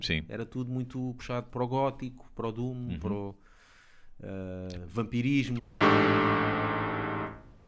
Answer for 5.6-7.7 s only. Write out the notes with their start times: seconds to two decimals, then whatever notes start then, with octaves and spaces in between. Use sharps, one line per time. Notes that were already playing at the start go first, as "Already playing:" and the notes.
5.81 A1 G#2 D4 G4 A4 C#6